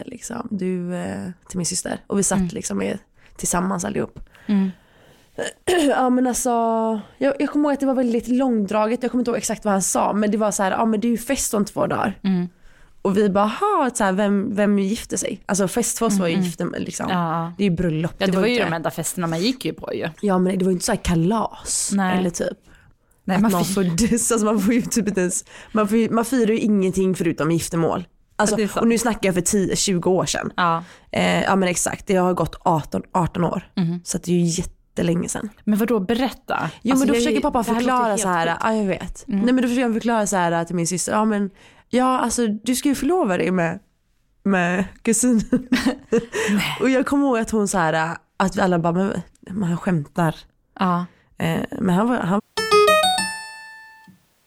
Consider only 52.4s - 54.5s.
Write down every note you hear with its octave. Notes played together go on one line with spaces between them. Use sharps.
A4
G#4
D#5
F#5
A5